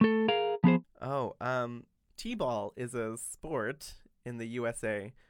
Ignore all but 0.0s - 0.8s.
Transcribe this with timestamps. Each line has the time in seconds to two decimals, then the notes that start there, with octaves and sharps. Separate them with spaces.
0.01 A3 A4
0.28 G#4 A#4 F5
0.64 F3 B3 G#4 C5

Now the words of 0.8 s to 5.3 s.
Oh, um, T-ball is a sport in the USA